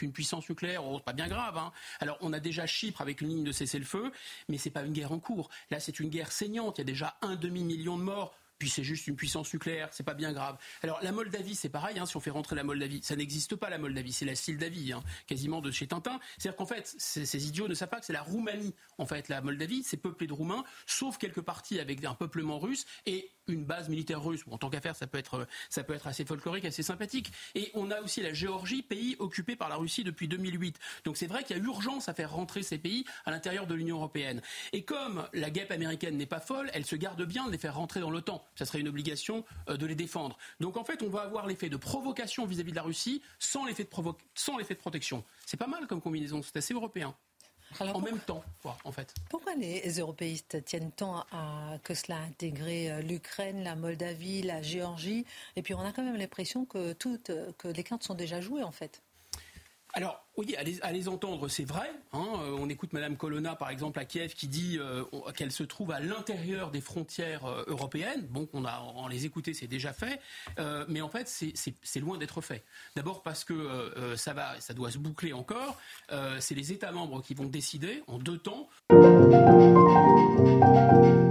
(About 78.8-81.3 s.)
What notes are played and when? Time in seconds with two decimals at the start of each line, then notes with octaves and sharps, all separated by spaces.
78.90 D3 F3 A#3 A#4
79.04 C5
79.19 C3 F3 A#3
79.33 F5
79.47 A#2 F3 A#3 G5
79.76 D3 A#3 C6
79.86 A#5
79.96 G5
80.04 A#2 G3 A#3 A#5
80.33 C3 G3 A#3
80.62 C3 G3 A#3 G5
80.76 F5
80.89 C3 F3 A#3 G5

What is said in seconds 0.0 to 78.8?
une puissance nucléaire. Oh, pas bien grave. Hein. Alors, on a déjà Chypre avec une ligne de cessez-le-feu, mais c'est pas une guerre en cours. Là, c'est une guerre saignante. Il y a déjà un demi million de morts puis c'est juste une puissance nucléaire, c'est pas bien grave. Alors la Moldavie, c'est pareil, hein, si on fait rentrer la Moldavie, ça n'existe pas la Moldavie, c'est la Sildavie, hein, quasiment de chez Tintin. C'est-à-dire qu'en fait, ces, idiots ne savent pas que c'est la Roumanie, en fait, la Moldavie, c'est peuplé de Roumains, sauf quelques parties avec un peuplement russe et une base militaire russe. en tant qu'affaire, ça peut être ça peut être assez folklorique, assez sympathique. Et on a aussi la Géorgie, pays occupé par la Russie depuis 2008. Donc c'est vrai qu'il y a urgence à faire rentrer ces pays à l'intérieur de l'Union européenne. Et comme la guêpe américaine n'est pas folle, elle se garde bien de les faire rentrer dans l'OTAN. Ça serait une obligation euh, de les défendre. Donc en fait, on va avoir l'effet de provocation vis-à-vis de la Russie sans l'effet de, sans l'effet de protection. C'est pas mal comme combinaison, c'est assez européen. En même temps, en fait. Pourquoi les européistes tiennent tant à que cela intégrer euh, l'Ukraine, la Moldavie, la Géorgie? Et puis on a quand même l'impression que toutes, que les cartes sont déjà jouées en fait. Alors, oui, à les, entendre, c'est vrai. Hein. Euh, on écoute Madame Colonna, par exemple, à Kiev, qui dit euh, qu'elle se trouve à l'intérieur des frontières euh, européennes. Bon, on a, en les écouter, c'est déjà fait. mais en fait, c'est loin d'être fait. D'abord parce que ça va, ça doit se boucler encore. c'est les États membres qui vont décider en deux temps.